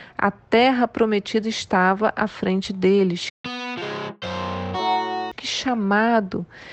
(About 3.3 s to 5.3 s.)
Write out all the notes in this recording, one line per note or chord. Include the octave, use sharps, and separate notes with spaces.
B3
F3 G#3
F#2 C5
A2 F#3 F#4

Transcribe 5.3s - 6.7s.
Que chamado!